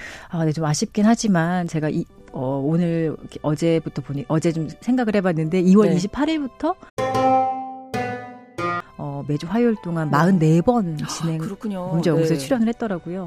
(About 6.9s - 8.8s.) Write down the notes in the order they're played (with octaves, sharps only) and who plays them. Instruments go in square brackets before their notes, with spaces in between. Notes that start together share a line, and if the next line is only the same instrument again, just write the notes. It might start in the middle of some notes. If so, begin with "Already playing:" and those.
[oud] C4
C4
B3
F3